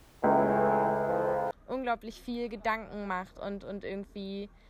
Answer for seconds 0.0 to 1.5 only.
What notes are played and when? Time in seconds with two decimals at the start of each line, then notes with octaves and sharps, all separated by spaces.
0.24 C#2 A2 E3
1.08 F2 E3 F3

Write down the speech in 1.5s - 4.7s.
unglaublich viel Gedanken macht und, und irgendwie